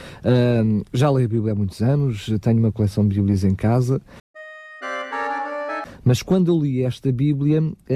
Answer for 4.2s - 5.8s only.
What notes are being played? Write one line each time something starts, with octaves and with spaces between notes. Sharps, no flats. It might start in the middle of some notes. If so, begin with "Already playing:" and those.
D#5
C4 G4 D5 F5 F#6
C#4 A4 A#4 C#5 D5
C#4 D4 D5
D4 D5
D#4 A4 E5 G#5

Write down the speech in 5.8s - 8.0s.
mas quando eu li esta Bíblia, uh,